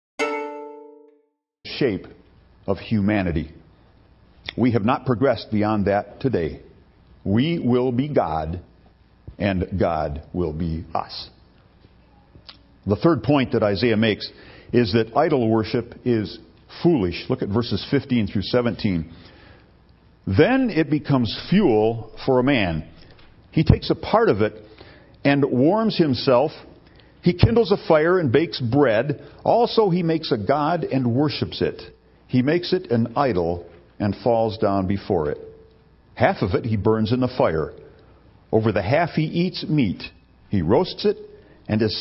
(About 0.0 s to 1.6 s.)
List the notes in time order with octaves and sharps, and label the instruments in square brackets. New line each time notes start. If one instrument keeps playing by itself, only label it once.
[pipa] D4 A4 A#4